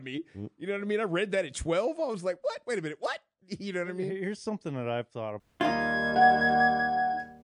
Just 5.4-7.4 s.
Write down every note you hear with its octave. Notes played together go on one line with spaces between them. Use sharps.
D#2 G3 D#4 F4 G#6
F#5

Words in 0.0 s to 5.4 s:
me. Mm. You know what I mean? I read that at 12. I was like, what? Wait a minute. What? You know what I mean? Here's something that I've thought about.